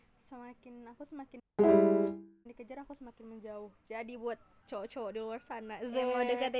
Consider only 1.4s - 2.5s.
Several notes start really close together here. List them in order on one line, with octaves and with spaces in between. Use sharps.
G#3 E4 G3